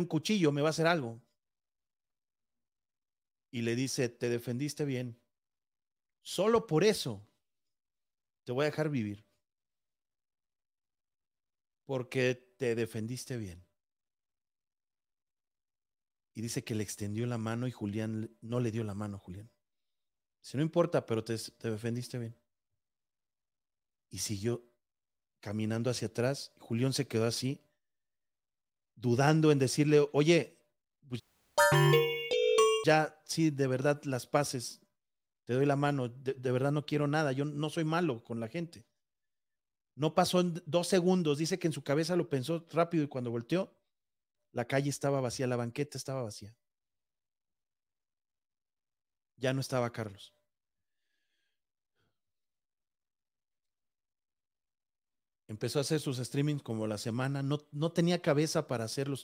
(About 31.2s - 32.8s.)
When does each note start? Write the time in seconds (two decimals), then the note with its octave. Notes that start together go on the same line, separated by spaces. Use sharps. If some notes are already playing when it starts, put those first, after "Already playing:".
31.58 D5 A#5 D#6 F6 G6 A6
31.72 D3 F4 G4 B5 A6 G7
31.93 A#4 C#7 F7
32.31 A4 B4
32.58 A4 C#6 F7